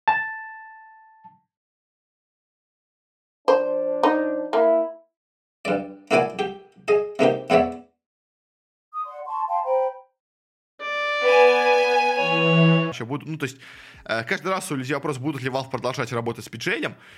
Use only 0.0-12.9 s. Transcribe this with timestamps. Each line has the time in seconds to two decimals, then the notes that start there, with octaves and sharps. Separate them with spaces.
0.08 A5
3.48 F3 D4 C5
4.03 D#4
4.53 A#3 E4
5.65 G2 D5
6.11 A#3 E4 F#4 D5 G#5 D6
6.39 G4
6.88 G#4 D#5
7.19 C3 A#3 D#4 G4
7.50 E2 B3 C#5 D5 E5
8.93 D#6
9.05 D5 F#5 C6
9.25 A5 C6 C#6
9.49 F5 G5 A5 C6
9.64 C5 G5 A#5 B5
10.81 D5
11.21 B3 G#5
12.17 E3 C#5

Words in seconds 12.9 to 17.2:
что будут, ну, то есть, э, каждый раз у людей вопрос, будут ли Valve продолжать работать с PGL,